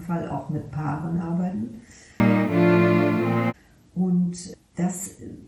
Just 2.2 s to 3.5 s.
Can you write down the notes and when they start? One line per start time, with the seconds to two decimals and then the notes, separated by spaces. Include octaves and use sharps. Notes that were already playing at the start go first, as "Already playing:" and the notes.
Already playing: A#2 G3 A#3 D#4
2.50 A2 F3 A3 D4 F4
3.20 A#2 F3 C4